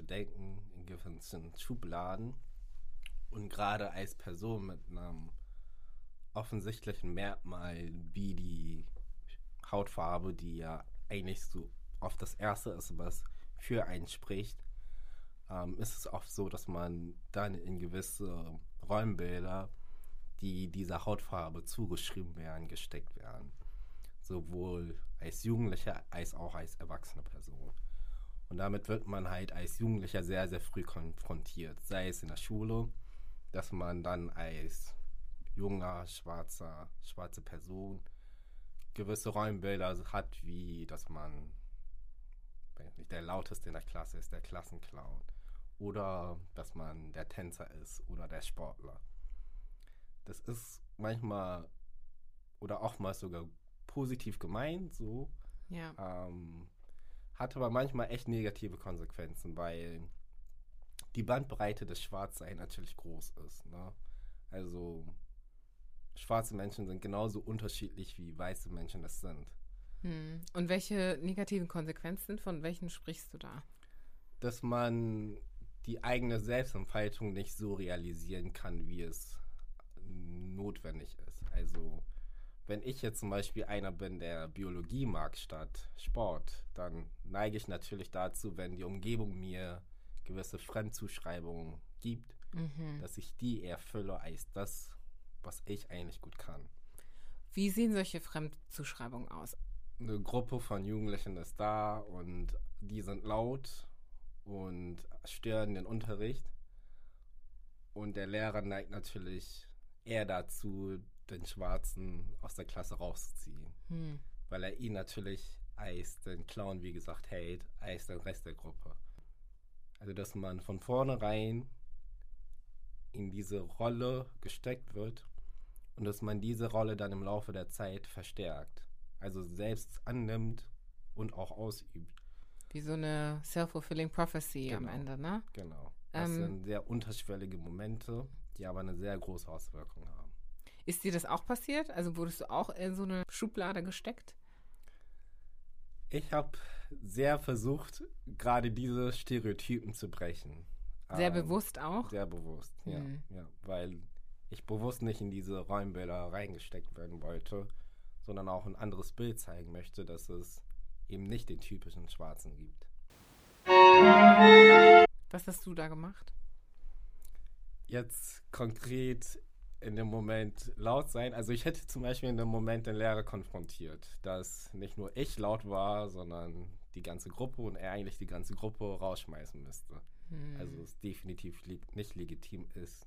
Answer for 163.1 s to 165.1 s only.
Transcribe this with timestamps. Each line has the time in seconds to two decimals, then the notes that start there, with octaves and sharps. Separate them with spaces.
163.67 F#4 C#5 A#5
164.01 G#3 F5
164.40 A4 A5 A#6
164.73 F4 F5